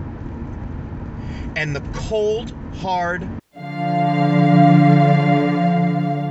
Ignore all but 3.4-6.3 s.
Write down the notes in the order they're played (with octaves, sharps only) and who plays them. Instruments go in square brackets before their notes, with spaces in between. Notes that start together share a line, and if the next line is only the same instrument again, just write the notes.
[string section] D3 F3 F5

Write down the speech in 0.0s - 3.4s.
And the cold, hard